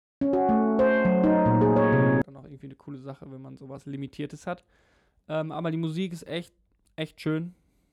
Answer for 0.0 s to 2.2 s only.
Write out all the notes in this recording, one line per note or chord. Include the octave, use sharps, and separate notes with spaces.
C#4
F#4
A3
C5
F#3
D#4
A#2
G#4
C#5
C3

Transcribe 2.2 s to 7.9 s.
dann auch irgendwie eine coole Sache, wenn man sowas Limitiertes hat. Ähm, aber die Musik ist echt, echt schön.